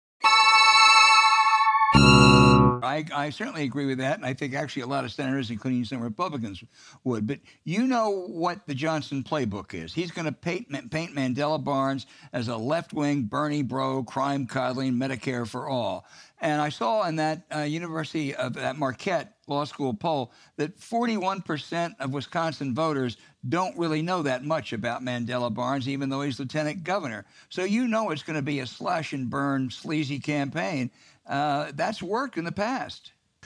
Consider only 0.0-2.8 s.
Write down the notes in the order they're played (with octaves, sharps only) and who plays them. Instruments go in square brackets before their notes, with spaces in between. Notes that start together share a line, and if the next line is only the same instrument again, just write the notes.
[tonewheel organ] A5 C#6 [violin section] E6 C#7
[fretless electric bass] C#2 [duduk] B2 [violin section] E6 F6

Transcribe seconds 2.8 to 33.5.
I, I certainly agree with that, and I think actually a lot of senators, including some Republicans, would. But you know what the Johnson playbook is. He's going to paint, paint Mandela Barnes as a left-wing Bernie bro, crime coddling Medicare for all. And I saw in that uh, University of that Marquette Law School poll that 41% of Wisconsin voters don't really know that much about Mandela Barnes, even though he's lieutenant governor. So you know it's going to be a slash and burn, sleazy campaign. Uh, that's worked in the past